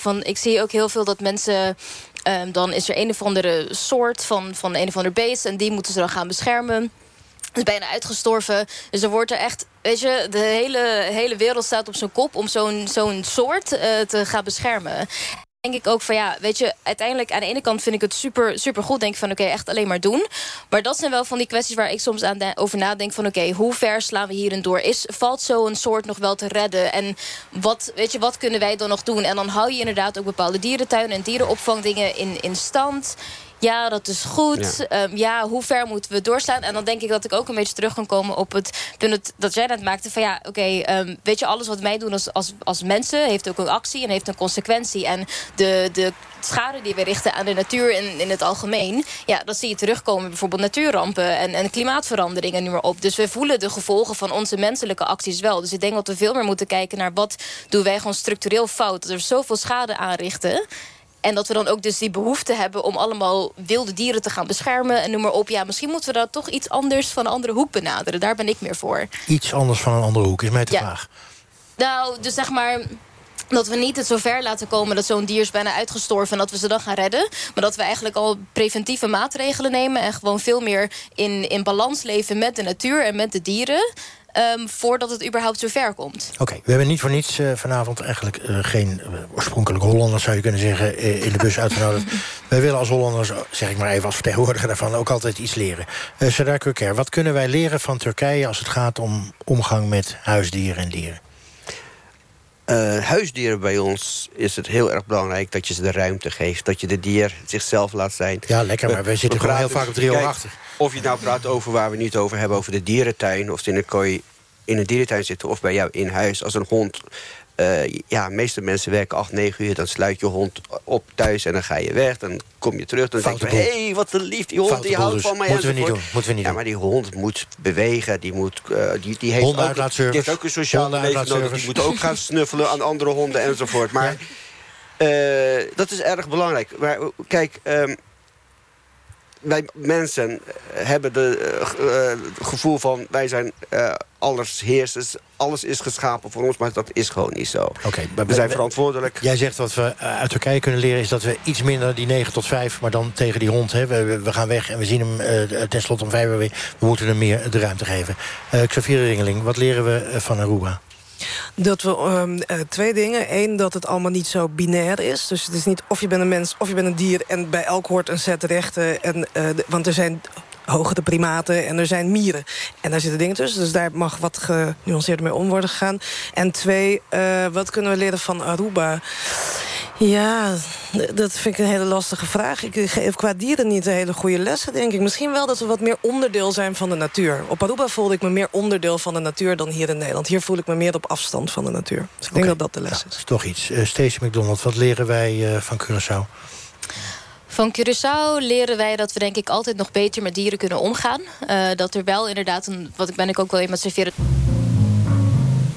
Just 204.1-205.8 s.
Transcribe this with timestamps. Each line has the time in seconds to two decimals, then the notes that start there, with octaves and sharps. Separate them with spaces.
204.18 C2 A#2 F3
204.47 A#2 F3 C4
204.75 G#2 D#3 G#3
205.04 G#2 F#3 A#3 C#4
205.32 C3 D#3 F#3 A#3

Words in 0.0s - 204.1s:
Van, ik zie ook heel veel dat mensen... ehm, dan is er een of andere soort van, van een of ander beest... en die moeten ze dan gaan beschermen. Is bijna uitgestorven. Dus er wordt er echt... Weet je, de hele, hele wereld staat op zijn kop... om zo'n zo'n soort eh, te gaan beschermen denk ik ook van ja, weet je, uiteindelijk aan de ene kant vind ik het super, super goed. Denk van oké, echt alleen maar doen. Maar dat zijn wel van die kwesties waar ik soms aan over nadenk van oké, hoe ver slaan we hierin door? Is, valt zo'n soort nog wel te redden? En wat, weet je, wat kunnen wij dan nog doen? En dan hou je inderdaad ook bepaalde dierentuinen en dierenopvangdingen in, in stand. Ja, dat is goed. Ja. Ja. ja, hoe ver moeten we doorslaan? En dan denk ik dat ik ook een beetje terug kan komen op het punt dat- dat jij net maakte. Van ja, oké, ehm, weet je, alles wat wij doen als, als, als mensen heeft ook een actie en heeft een consequentie. En de, de schade die we richten aan de natuur in, in het algemeen, ja, dat zie je terugkomen. Bijvoorbeeld natuurrampen en, en klimaatveranderingen nu maar op. Dus we voelen de gevolgen van onze menselijke acties wel. Dus ik denk dat we veel meer moeten kijken naar wat doen wij gewoon structureel fout. Dat er zoveel schade aanrichten. En dat we dan ook dus die behoefte hebben om allemaal wilde dieren te gaan beschermen. En noem maar op. Ja, misschien moeten we dat toch iets anders van een andere hoek benaderen. Daar ben ik meer voor. Iets anders van een andere hoek, is mij de Ja. vraag. Nou, dus zeg maar dat we niet het zo ver laten komen dat zo'n dier is bijna uitgestorven en dat we ze dan gaan redden. Maar dat we eigenlijk al preventieve maatregelen nemen en gewoon veel meer in, in balans leven met de natuur en met de dieren. Ehm, voordat het überhaupt zo ver komt. Oké, we hebben niet voor niets eh, vanavond eigenlijk eh, geen uh, oorspronkelijke Hollanders, zou je kunnen zeggen, eh, in de bus uitgenodigd. wij willen als Hollanders, zeg ik maar even als vertegenwoordiger daarvan, ook altijd iets leren. Uh, Serdar Kurker, wat kunnen wij leren van Turkije als het gaat om omgang met huisdieren en dieren? eh, huisdieren bij ons is het heel erg belangrijk dat je ze de ruimte geeft. Dat je de dier zichzelf laat zijn. Ja, lekker, maar we zitten gewoon heel vaak op drie uur Kijk, achter. Of je het nou praat over waar we niet over hebben, over de dierentuin... of in een kooi in een dierentuin zitten of bij jou in huis. Als een hond... eh, ja, de meeste mensen werken 8, 9 uur. Dan sluit je hond op thuis en dan ga je weg. Dan kom je terug. Dan denk je, Foute hé, hey, wat een lief. Die hond Foute die houdt dus. van mij. Moeten we niet doen, moeten we niet ja, doen. maar die hond moet bewegen. Die, moet, eh, die, die, heeft, ook, die heeft ook een sociaal leven nodig. Die moet ook gaan snuffelen aan andere honden enzovoort. Maar eh, dat is erg belangrijk. Maar kijk... ehm, wij mensen hebben het gevoel van... wij zijn eh allesheersers, alles is geschapen voor ons... maar dat is gewoon niet zo. maar we zijn verantwoordelijk. Jij zegt wat we eh, uit Turkije kunnen leren... is dat we iets minder die 9 tot 5, maar dan tegen die hond... Hè, we, we- gaan weg en we zien hem eh tenslotte om 5 uur weer. We moeten hem meer de ruimte geven. Eh Xavier Ringeling, wat leren we eh, van Aruba? Dat we ehm, eh, twee dingen. Eén, dat het allemaal niet zo binair is. Dus het is niet of je bent een mens of je bent een dier... en bij elk hoort een set rechten. En, eh, want er zijn hogere primaten en er zijn mieren. En daar zitten dingen tussen, dus daar mag wat genuanceerder mee om worden gegaan. En twee, eh, wat kunnen we leren van Aruba? Ja, dat vind ik een hele lastige vraag. Ik geef qua dieren niet een hele goede lessen, denk ik. Misschien wel dat we wat meer onderdeel zijn van de natuur. Op Aruba voelde ik me meer onderdeel van de natuur dan hier in Nederland. Hier voel ik me meer op afstand van de natuur. Dus ik denk dat dat de les is. Dat is toch iets. Eh Stacey McDonald, wat leren wij eh, van Curaçao? Van Curaçao leren wij dat we denk ik altijd nog beter met dieren kunnen omgaan. Eh, dat er wel inderdaad, een, wat ik ben ik ook wel in met serveren...